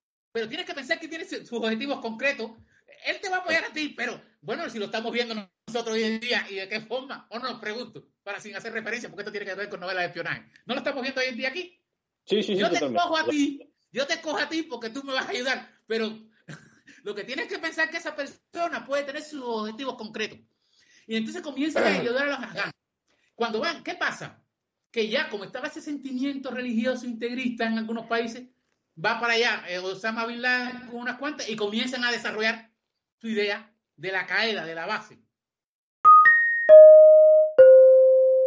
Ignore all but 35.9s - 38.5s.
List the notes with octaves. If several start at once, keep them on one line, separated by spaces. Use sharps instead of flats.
D#6
A#6
D#5
C5